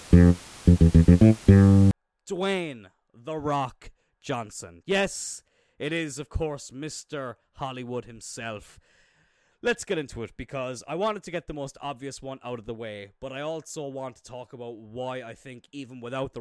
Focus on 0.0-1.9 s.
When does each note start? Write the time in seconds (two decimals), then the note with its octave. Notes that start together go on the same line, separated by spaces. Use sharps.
0.13 F2
0.67 F2
0.81 E2
0.94 E2
1.08 F2
1.21 A2
1.48 G2